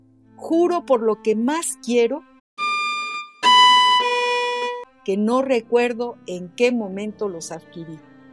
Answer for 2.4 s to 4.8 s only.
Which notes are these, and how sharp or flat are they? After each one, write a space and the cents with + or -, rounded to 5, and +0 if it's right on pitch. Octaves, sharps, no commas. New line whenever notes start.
D6 +40
B5 +15
B4 -20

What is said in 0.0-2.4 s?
Juro por lo que más quiero